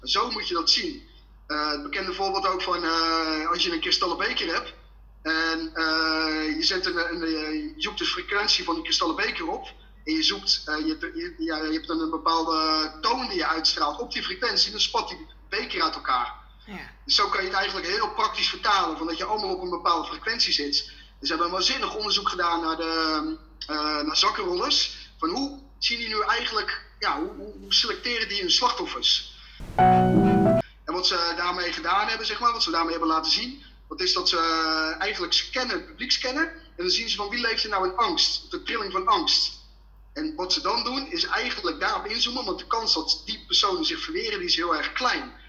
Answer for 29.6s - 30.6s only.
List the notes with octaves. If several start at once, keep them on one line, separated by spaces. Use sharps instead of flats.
B2 F#3 F#5
A2 E3 G3
B2 E5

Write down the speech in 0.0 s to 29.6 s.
Zo moet je dat zien. Uh, het bekende voorbeeld ook van uh, als je een kristallen beker hebt, en uh, je, zet een, een, je zoekt de frequentie van die kristallen beker op, en je zoekt, je, je, ja, je hebt een bepaalde toon die je uitstraalt op die frequentie, dan spat die beker uit elkaar. Ja. Dus zo kan je het eigenlijk heel praktisch vertalen, van dat je allemaal op een bepaalde frequentie zit. Dus ze hebben een waanzinnig onderzoek gedaan naar, de, naar zakkenrollers, van hoe zien die nu eigenlijk, ja, hoe, hoe selecteren die hun slachtoffers?